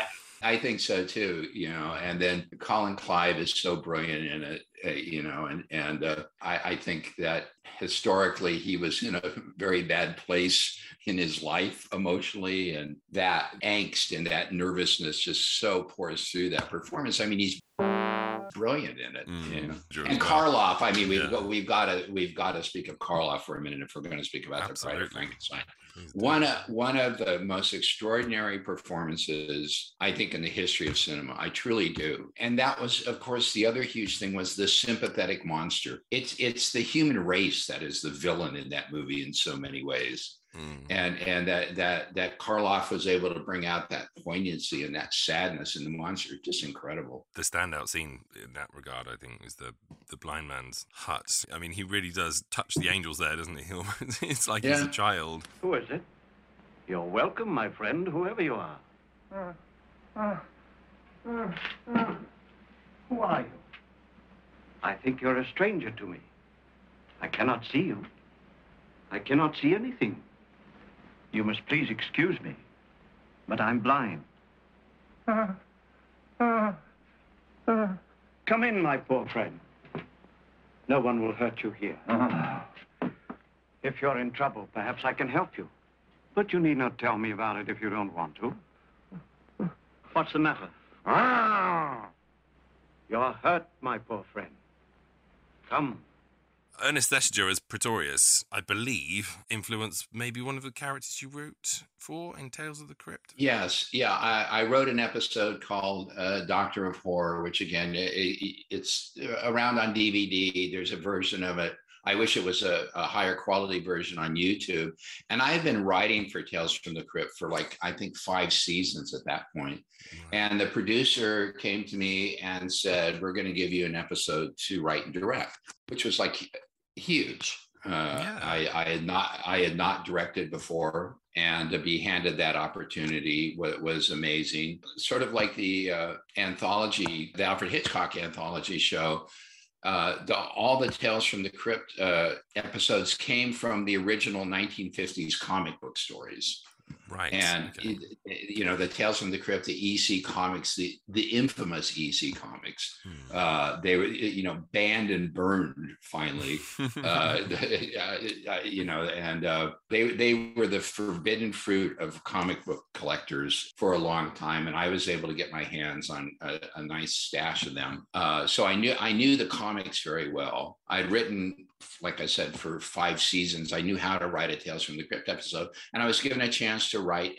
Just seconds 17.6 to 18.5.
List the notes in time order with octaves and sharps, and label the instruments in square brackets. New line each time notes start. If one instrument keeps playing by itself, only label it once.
[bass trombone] A2 [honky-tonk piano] G3